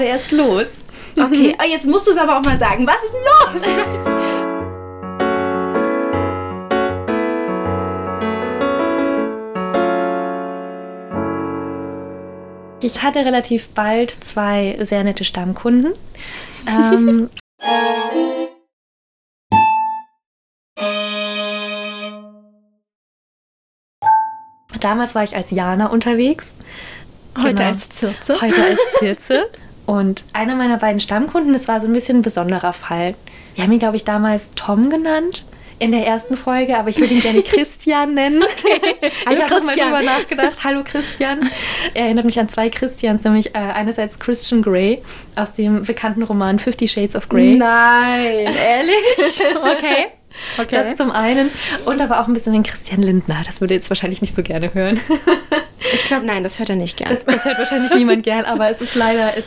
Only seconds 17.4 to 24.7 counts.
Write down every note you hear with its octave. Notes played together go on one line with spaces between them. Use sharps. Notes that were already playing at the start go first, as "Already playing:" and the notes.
A3 A#3 G#5 G#6
C4 E4
A5
G#3 D#5
G#5 A5 G6